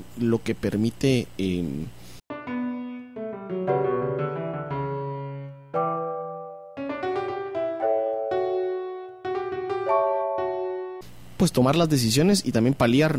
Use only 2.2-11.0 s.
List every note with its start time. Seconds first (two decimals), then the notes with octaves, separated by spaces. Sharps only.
2.30 D4
2.47 B3
3.16 A3
3.33 G3
3.50 F#3
3.67 C#3 G4 B4 D5 F#5
3.84 B2
4.02 C#3
4.19 D3
4.36 E3
4.54 D3
4.71 C#3
5.74 E3 B4 D5 G5 D6
6.77 C#4
6.89 D4
7.03 F#4
7.16 G4
7.28 G4
7.55 E4
7.80 A4 C#5 E5 G5
8.31 F#4
9.25 F#4
9.35 G4
9.52 F#4
9.70 G4
9.86 C#5 E5 A5 C#6
10.38 F#4